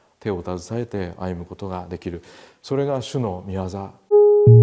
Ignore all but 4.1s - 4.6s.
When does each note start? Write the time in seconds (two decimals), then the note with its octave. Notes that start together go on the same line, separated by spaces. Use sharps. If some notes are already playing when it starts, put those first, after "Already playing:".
Already playing: G#4
4.47 A#2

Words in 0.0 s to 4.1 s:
手を携えて歩むことができる。それが主の御業